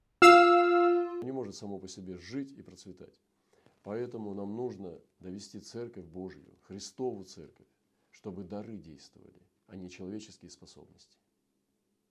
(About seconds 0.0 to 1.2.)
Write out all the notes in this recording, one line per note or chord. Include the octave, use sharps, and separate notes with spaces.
F4 F5 E6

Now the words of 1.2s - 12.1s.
не может само по себе жить и процветать. Поэтому нам нужно довести церковь Божью, Христову церковь, чтобы дары действовали, а не человеческие способности.